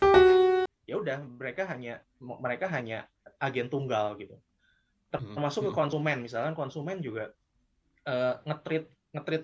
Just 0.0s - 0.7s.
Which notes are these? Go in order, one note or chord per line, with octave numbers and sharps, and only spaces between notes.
G4
F#4